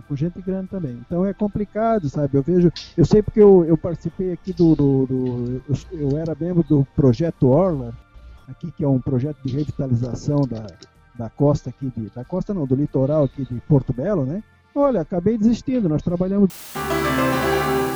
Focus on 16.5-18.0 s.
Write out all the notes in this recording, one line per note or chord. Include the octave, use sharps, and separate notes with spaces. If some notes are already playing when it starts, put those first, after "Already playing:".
D2 G4
D2 E4
C3 D5
E3 C5
D2 G4
D2 E4
G4
C3
E3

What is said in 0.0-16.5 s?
com gente grande também. Então é complicado, sabe? Eu vejo, eu sei porque eu, eu participei aqui do, do, do eu, eu, era membro do projeto Orla, aqui que é um projeto de revitalização da, da costa aqui, de, da costa não, do litoral aqui de Porto Belo, né? Olha, acabei desistindo. Nós trabalhamos